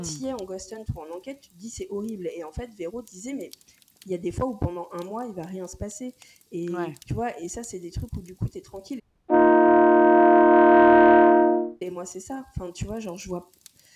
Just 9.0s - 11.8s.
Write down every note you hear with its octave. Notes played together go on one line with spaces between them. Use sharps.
A#3 D#4 F4